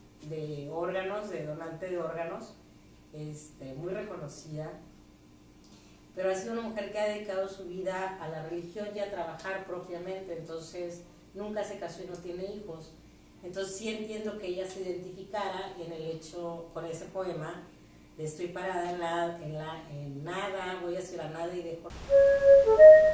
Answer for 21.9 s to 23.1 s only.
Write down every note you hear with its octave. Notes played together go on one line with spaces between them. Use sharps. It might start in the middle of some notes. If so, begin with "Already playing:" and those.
C#5
A4
D#5